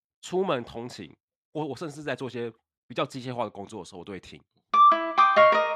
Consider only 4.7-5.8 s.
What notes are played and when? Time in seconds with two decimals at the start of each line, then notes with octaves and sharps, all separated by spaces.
4.74 D6
4.92 E4
5.18 G5 C6 D6 D#6
5.36 D#5 F5 C#6
5.52 A#4 D#5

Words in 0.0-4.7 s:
出门通勤，我我甚至在做些比较机械化的工作的时候，我都会听。